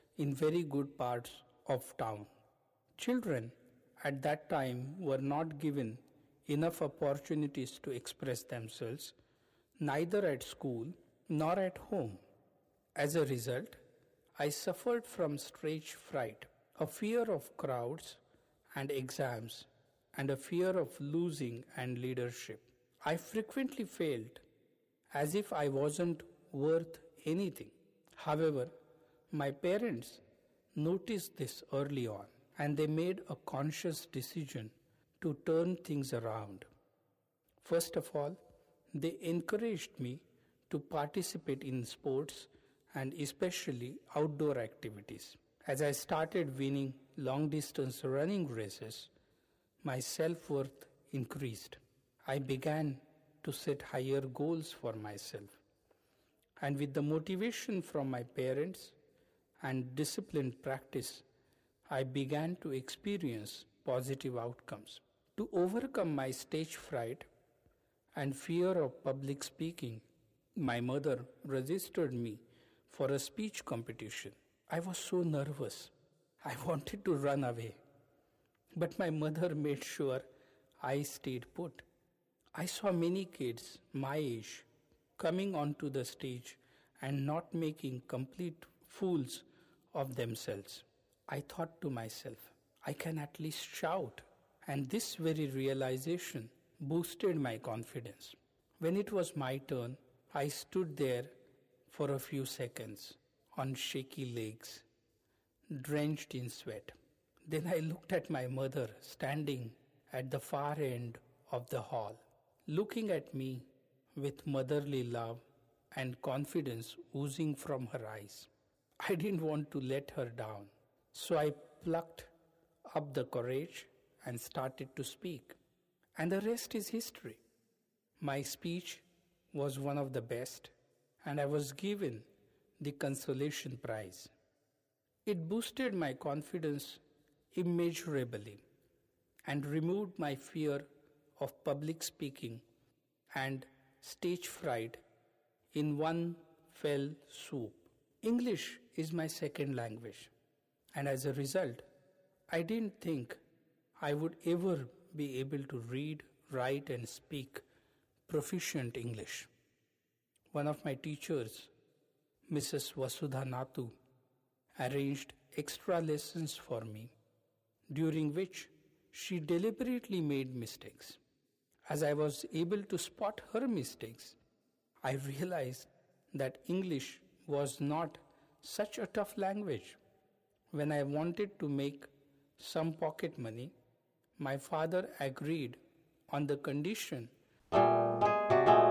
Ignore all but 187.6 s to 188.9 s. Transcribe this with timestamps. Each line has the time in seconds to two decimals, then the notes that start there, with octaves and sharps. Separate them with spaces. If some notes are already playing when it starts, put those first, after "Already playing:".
187.72 A#2 G3 A3 B3
188.21 G#3 G#4
188.50 C3 F#4 D5
188.66 A#2 G#3 A3 B3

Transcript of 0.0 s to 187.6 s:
in very good parts of town. Children at that time were not given enough opportunities to express themselves, neither at school nor at home. As a result, I suffered from stage fright, a fear of crowds and exams, and a fear of losing and leadership. I frequently failed as if I wasn't worth anything. However, my parents noticed this early on and they made a conscious decision to turn things around. First of all, they encouraged me to participate in sports and especially outdoor activities. As I started winning long distance running races, my self worth increased. I began to set higher goals for myself. And with the motivation from my parents and disciplined practice, I began to experience positive outcomes. To overcome my stage fright and fear of public speaking, my mother registered me for a speech competition. I was so nervous. I wanted to run away. But my mother made sure I stayed put. I saw many kids my age coming onto the stage and not making complete fools of themselves. I thought to myself, I can at least shout. And this very realization boosted my confidence. When it was my turn, I stood there for a few seconds on shaky legs, drenched in sweat. Then I looked at my mother standing at the far end of the hall, looking at me with motherly love and confidence oozing from her eyes. I didn't want to let her down. So I plucked up the courage and started to speak. And the rest is history. My speech was one of the best, and I was given the consolation prize. It boosted my confidence immeasurably and removed my fear of public speaking and stage fright in one fell swoop. English is my second language, and as a result, I didn't think I would ever be able to read, write, and speak proficient English. One of my teachers, Mrs. Vasudha Natu, arranged extra lessons for me, during which she deliberately made mistakes. As I was able to spot her mistakes, I realized that English was not such a tough language. When I wanted to make some pocket money, my father agreed on the condition